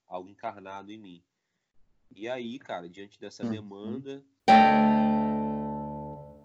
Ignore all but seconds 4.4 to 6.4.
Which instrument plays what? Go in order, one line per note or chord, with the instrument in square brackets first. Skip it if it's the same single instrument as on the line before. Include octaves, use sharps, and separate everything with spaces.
[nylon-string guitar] D2 A3 C#5 D#5 G5